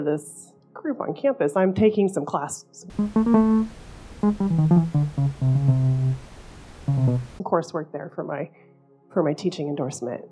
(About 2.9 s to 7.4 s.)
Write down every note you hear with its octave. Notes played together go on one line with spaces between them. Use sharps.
G#3
A3
A#3
A3
G#3
G3
E3
D#3
F3
E3
D3
C#3
C3
C#3
C3
C#3
C3
B2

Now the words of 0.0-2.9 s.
this group on campus? I'm taking some class, some